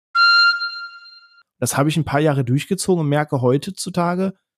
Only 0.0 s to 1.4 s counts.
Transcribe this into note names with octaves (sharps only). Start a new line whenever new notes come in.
F6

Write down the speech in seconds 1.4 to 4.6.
Das habe ich ein paar Jahre durchgezogen und merke heutzutage,